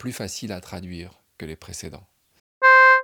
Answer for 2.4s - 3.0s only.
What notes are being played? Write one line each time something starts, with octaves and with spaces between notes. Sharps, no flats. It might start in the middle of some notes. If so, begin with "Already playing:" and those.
C5